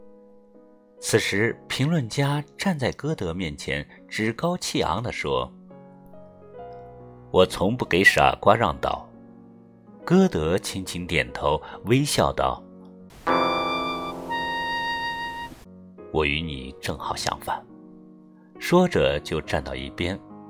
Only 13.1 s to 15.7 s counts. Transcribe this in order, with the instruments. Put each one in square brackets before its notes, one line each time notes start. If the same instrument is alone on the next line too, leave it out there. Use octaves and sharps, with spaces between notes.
[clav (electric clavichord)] F2 C3 E3 [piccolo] D6
[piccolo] A#5